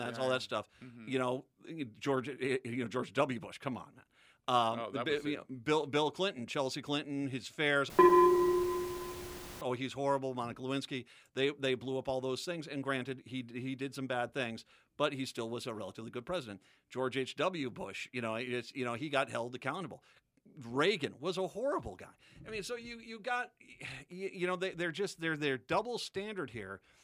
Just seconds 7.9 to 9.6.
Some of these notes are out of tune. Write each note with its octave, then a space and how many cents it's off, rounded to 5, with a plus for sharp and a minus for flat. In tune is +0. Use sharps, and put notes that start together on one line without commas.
F4 +40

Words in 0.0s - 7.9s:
That's yeah. all that stuff. Mm-hmm. You know, George, eh, eh, you know George W. Bush. Come on, man. Um, Oh, you know, Bill Bill Clinton, Chelsea Clinton, his affairs.